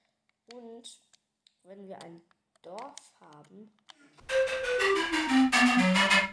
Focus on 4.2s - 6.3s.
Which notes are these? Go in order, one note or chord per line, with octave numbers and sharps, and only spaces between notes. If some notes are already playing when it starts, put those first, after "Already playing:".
C5
C5
B4
G4
E4
D#4
C4
B3
B3
F#3
G3
G3